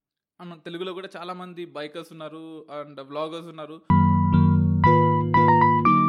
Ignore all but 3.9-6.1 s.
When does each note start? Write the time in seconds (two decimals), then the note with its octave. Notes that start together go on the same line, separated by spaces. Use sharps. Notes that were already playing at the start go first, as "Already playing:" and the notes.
Already playing: F#2 D#3 F#3 A#3 B5
4.32 F#2 D#3 F#3 A#3
4.84 G#2 D#3 A#3 F4 B4 B5
5.34 G#2 D#3 A#3 F4 B4 B5
5.48 A#5
5.61 B5
5.85 D3 F#3 A#3 D#4 D6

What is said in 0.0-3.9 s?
మన తెలుగులో కూడా చాలామంది బైకర్స్ ఉన్నారు అండ్ వ్లాగర్స్ ఉన్నారు.